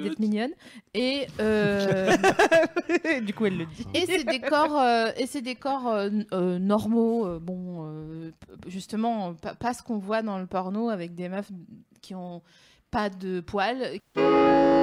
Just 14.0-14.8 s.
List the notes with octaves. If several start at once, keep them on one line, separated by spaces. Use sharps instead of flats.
E3 A#3 C#4 G#4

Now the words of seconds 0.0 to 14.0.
d'être mignonne. Et euh, du coup, elle le dit. et c'est des corps euh, et c'est des corps normaux bon euh, justement pas, pas ce qu'on voit dans le porno avec des meufs qui ont pas de poils,